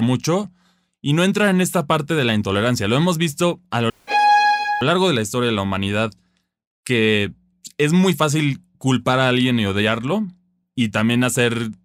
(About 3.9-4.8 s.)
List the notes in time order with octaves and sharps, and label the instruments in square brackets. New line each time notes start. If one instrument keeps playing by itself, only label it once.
[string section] G#5